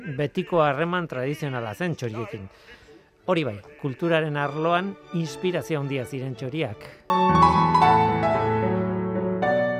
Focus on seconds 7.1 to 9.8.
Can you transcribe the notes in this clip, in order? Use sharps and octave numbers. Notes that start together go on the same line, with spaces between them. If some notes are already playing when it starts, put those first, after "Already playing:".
Already playing: F#3 A5 C#6
E2
C#6
G#5 B5
E2
B5
A2 F#5 A5
E3
E5 G#5
A2
F#3
F#3
F#3
B2 D5 F#5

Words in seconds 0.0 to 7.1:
betiko harreman tradizionala zen txoriekin. Hori bai, kulturaren arloan inspirazio handia ziren txoriak.